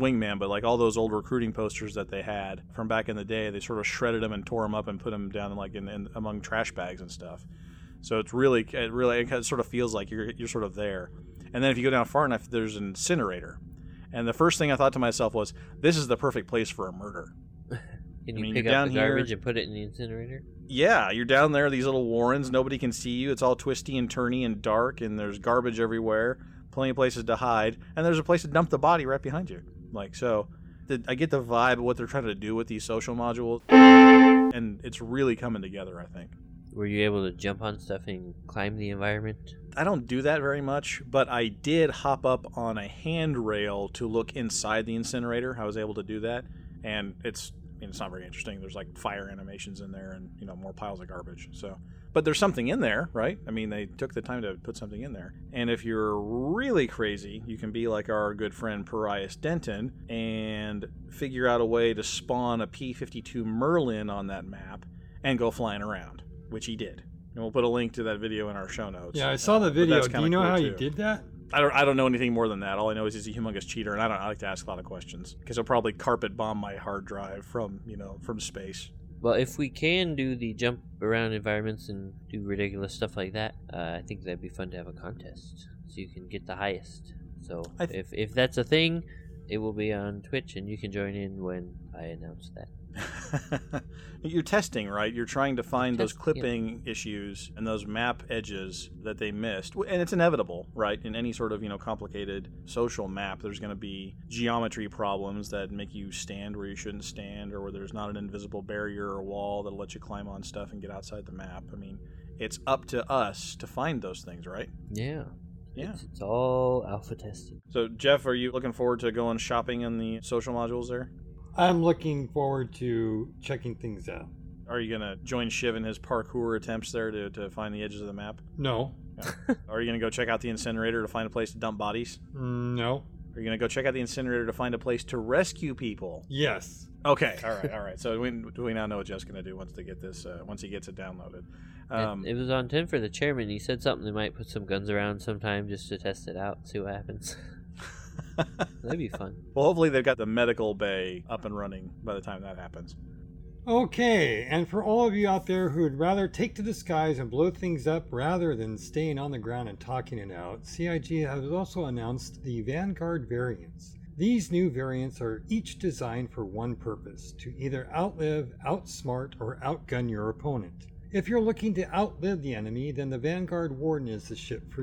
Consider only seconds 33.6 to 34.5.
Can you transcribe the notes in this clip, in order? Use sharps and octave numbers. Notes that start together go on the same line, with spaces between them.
C4 A4